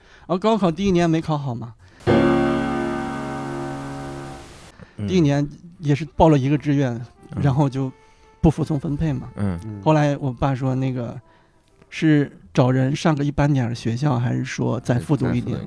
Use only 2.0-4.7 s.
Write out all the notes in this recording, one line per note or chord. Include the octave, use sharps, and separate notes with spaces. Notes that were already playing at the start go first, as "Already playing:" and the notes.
C#2 F3 A#3 C#4